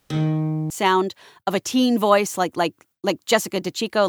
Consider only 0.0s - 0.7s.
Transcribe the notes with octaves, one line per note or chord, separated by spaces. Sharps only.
D#3